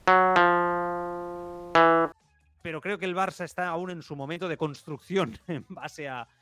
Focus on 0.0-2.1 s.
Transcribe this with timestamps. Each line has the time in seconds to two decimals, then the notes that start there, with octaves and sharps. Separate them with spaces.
0.08 F#3
0.36 F3
1.75 E3